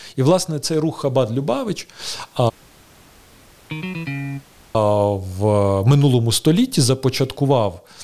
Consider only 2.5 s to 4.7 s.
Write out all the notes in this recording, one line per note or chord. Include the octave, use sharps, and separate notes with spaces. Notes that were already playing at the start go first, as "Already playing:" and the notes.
D#3
F#3
E3
C#3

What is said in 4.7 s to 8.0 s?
в минулому столітті започаткував